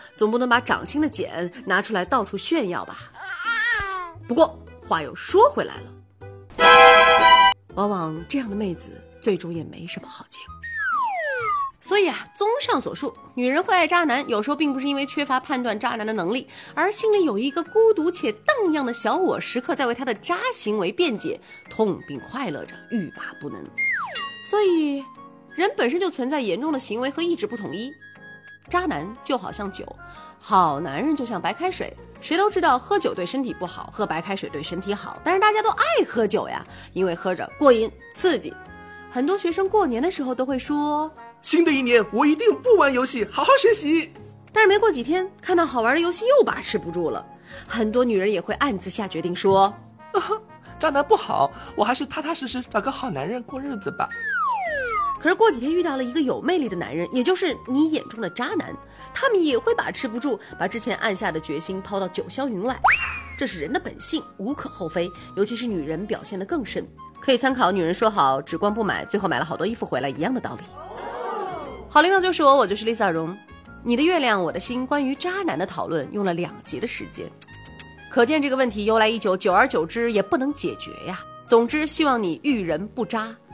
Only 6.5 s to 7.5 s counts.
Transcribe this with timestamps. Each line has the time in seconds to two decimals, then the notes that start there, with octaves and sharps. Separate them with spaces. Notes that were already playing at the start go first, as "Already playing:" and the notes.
6.61 B4 E5 G5 G#5 C6
7.22 G5 B5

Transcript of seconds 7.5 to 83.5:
往往这样的妹子最终也没什么好结果。所以啊，综上所述，女人会爱渣男，有时候并不是因为缺乏判断渣男的能力，而心里有一个孤独且荡漾的小我，时刻在为他的渣行为辩解，痛并快乐着，欲罢不能。所以，人本身就存在严重的行为和意志不统一。渣男就好像酒，好男人就像白开水。谁都知道喝酒对身体不好，喝白开水对身体好，但是大家都爱喝酒呀，因为喝着过瘾刺激。很多学生过年的时候都会说。新的一年，我一定不玩游戏，好好学习。但是没过几天，看到好玩的游戏又把持不住了。很多女人也会暗自下决定说：“啊渣男不好，我还是踏踏实实找个好男人过日子吧。”可是过几天遇到了一个有魅力的男人，也就是你眼中的渣男，他们也会把持不住，把之前暗下的决心抛到九霄云外。这是人的本性，无可厚非。尤其是女人表现得更甚，可以参考女人说好只逛不买，最后买了好多衣服回来一样的道理。好领导就是我，我就是 Lisa 荣。你的月亮，我的心。关于渣男的讨论用了两集的时间，可见这个问题由来已久，久而久之也不能解决呀。总之，希望你遇人不渣，